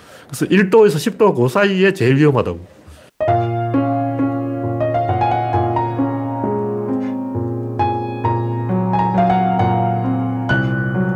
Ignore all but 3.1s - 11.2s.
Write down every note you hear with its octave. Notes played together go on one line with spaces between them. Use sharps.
D#5
A#2 F5
C#4
C#4
A#2
D#5
F5
A#2 F#5
G#5
F#5
A#2 G#5
A#5
C#4
G#3
C4
A#2
A#2 G#5
A#2 A#5
F#3
G#5
A#5
F#3 F5
F#5
A#2 F#5
C4
C2 F#6
F#3